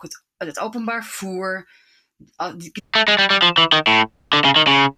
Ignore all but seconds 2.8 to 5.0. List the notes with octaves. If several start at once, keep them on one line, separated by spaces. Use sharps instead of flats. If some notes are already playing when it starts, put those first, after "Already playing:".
A3
G#3
G3
G3
F3
E3
D#3
A2
D3
C#3
D#3
C#3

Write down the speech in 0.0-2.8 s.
het, het openbaar vervoer. Die,